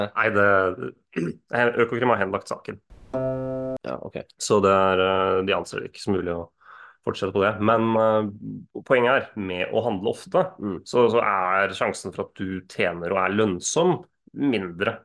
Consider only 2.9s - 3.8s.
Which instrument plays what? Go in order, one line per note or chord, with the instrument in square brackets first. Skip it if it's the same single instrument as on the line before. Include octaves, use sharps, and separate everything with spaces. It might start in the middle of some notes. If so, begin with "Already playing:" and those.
[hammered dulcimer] C3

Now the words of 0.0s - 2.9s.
eh, Nei, det Økokrim har henlagt saken.